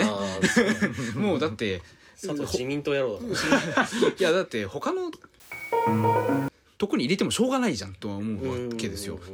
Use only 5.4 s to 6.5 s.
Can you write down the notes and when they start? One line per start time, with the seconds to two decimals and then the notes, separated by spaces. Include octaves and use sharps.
5.52 C#7
5.72 A#4
5.86 A2
6.04 A#4
6.16 B4
6.29 C#3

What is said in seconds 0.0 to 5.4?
ああ もうだって自民党野郎だいやだって他の